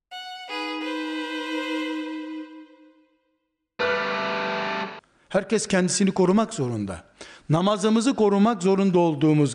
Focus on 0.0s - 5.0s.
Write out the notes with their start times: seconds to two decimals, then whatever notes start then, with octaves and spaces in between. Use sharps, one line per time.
0.11 F#5
0.49 D#4 G#4 B4
0.81 B4 C5
3.80 G3 A3 B4 F6 F#6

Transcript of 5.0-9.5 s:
Herkes kendisini korumak zorunda. Namazımızı korumak zorunda olduğumuz